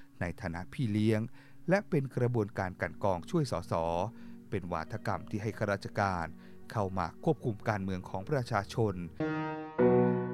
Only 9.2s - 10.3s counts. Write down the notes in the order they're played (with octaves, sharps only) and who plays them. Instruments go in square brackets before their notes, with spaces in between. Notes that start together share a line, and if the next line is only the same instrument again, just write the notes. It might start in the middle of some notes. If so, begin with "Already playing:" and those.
Already playing: [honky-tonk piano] D#3
[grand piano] B2 F#3 B3 F#4 B4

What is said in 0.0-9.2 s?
ในฐานะพี่เลี้ยงและเป็นกระบวนการกันกองช่วยสสเป็นวาทกรรมที่ให้ข้าราชการเข้ามาควบคุมการเมืองของประชาชน